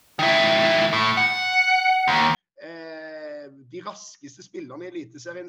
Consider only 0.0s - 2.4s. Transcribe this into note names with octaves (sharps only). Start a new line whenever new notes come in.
D#3 E4
A2
F#5
D#2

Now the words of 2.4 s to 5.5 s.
eh, de raskeste spillerne i Eliteserien.